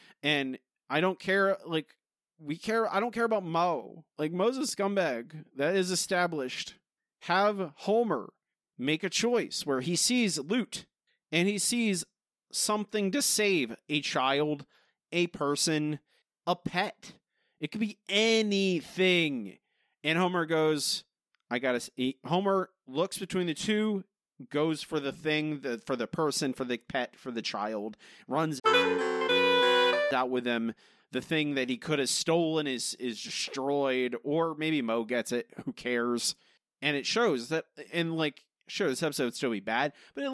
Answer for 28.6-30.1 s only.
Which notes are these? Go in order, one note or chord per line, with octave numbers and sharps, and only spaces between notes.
F#2 A4
B4
A4
F#3 C4
C5
F#2 B4
F#3 C4
D5